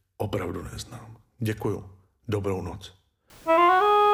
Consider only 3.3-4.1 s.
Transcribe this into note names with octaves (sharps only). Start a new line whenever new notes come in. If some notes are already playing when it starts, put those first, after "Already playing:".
E4
F4
F#4
G#4